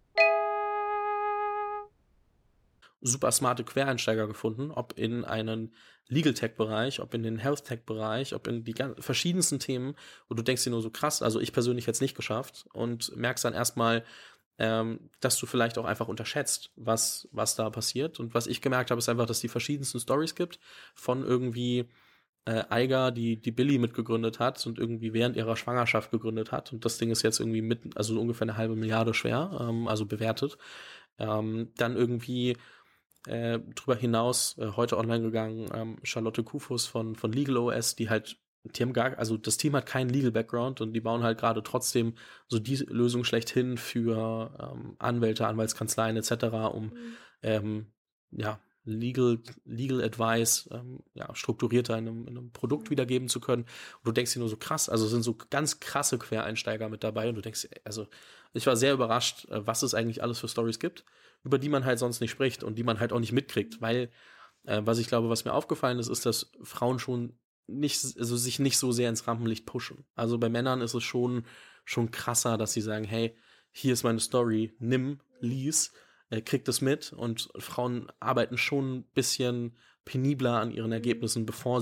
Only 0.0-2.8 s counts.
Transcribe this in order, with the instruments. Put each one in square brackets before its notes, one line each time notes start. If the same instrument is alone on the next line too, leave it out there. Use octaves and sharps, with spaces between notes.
[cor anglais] G#4 [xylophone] E5 D#7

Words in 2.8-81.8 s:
super smarte Quereinsteiger gefunden, ob in einen Legal-Tech-Bereich, ob in den Health-Tech-Bereich, ob in die verschiedensten Themen. Und du denkst dir nur so krass, also ich persönlich hätte es nicht geschafft und merkst dann erstmal, ähm, dass du vielleicht auch einfach unterschätzt, was, was da passiert. Und was ich gemerkt habe, ist einfach, dass die verschiedensten Stories gibt von irgendwie äh, Eiger, die die Billy mitgegründet hat und irgendwie während ihrer Schwangerschaft gegründet hat. Und das Ding ist jetzt irgendwie mit, also ungefähr eine halbe Milliarde schwer, ähm, also bewertet. Ähm, dann irgendwie äh, drüber hinaus äh, heute online gegangen, ähm, Charlotte Kufus von, von Legal OS, die halt, die haben gar, also das Team hat keinen Legal Background und die bauen halt gerade trotzdem so die Lösung schlechthin für ähm, Anwälte, Anwaltskanzleien etc., um mhm. ähm, ja, Legal, Legal Advice ähm, ja, strukturierter in einem, in einem Produkt wiedergeben zu können. Und du denkst dir nur so krass, also sind so ganz krasse Quereinsteiger mit dabei und du denkst, also ich war sehr überrascht, äh, was es eigentlich alles für Stories gibt, über die man halt sonst nicht spricht und die man halt auch nicht mitkriegt, weil äh, was ich glaube, was mir aufgefallen ist, ist, dass Frauen schon nicht, also sich nicht so sehr ins Rampenlicht pushen. Also bei Männern ist es schon, schon krasser, dass sie sagen, hey, hier ist meine Story, nimm, lies äh, kriegt es mit und Frauen arbeiten schon ein bisschen penibler an ihren Ergebnissen, bevor